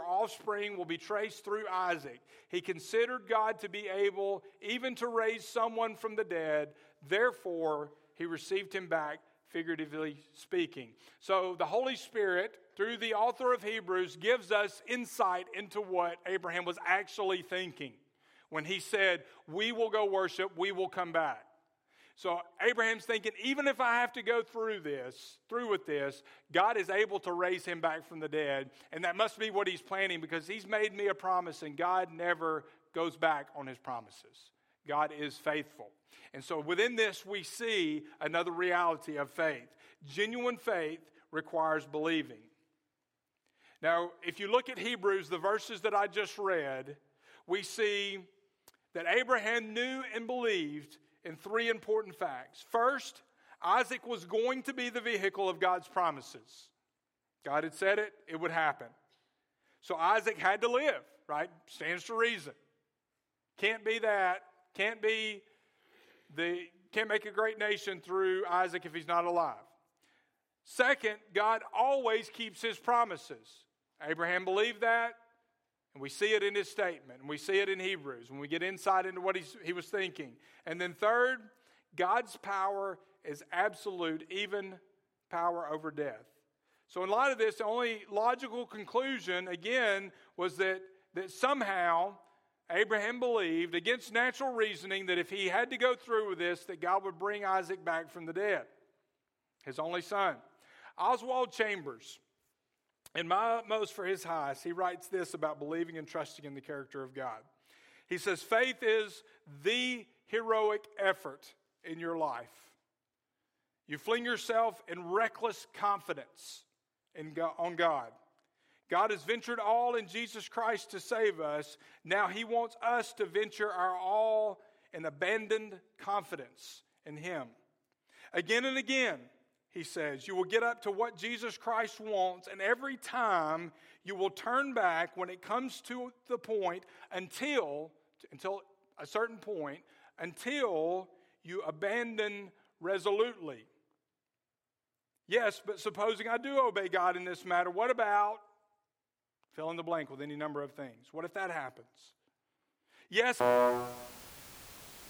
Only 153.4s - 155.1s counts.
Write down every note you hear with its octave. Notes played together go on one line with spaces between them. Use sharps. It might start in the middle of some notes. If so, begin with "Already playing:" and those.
Already playing: B2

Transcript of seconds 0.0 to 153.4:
offspring will be traced through Isaac. He considered God to be able even to raise someone from the dead. Therefore, he received him back figuratively speaking. So the Holy Spirit, through the author of Hebrews, gives us insight into what Abraham was actually thinking when he said, We will go worship, we will come back. So Abraham's thinking, even if I have to go through this, through with this, God is able to raise him back from the dead. And that must be what he's planning because he's made me a promise and God never goes back on his promises. God is faithful. And so within this, we see another reality of faith. Genuine faith requires believing. Now, if you look at Hebrews, the verses that I just read, we see that Abraham knew and believed in three important facts. First, Isaac was going to be the vehicle of God's promises. God had said it, it would happen. So Isaac had to live, right? Stands to reason. Can't be that. Can't be the can't make a great nation through Isaac if he's not alive. Second, God always keeps his promises. Abraham believed that, and we see it in his statement, and we see it in Hebrews when we get insight into what he was thinking. And then third, God's power is absolute, even power over death. So, in light of this, the only logical conclusion, again, was that, that somehow Abraham believed, against natural reasoning, that if he had to go through with this, that God would bring Isaac back from the dead, his only son. Oswald Chambers, in My Utmost for His Highest, he writes this about believing and trusting in the character of God. He says, Faith is the heroic effort in your life. You fling yourself in reckless confidence in God, on God. God has ventured all in Jesus Christ to save us. Now He wants us to venture our all in abandoned confidence in Him. Again and again, he says, you will get up to what Jesus Christ wants, and every time you will turn back when it comes to the point until, until a certain point, until you abandon resolutely. Yes, but supposing I do obey God in this matter, what about fill in the blank with any number of things? What if that happens? Yes,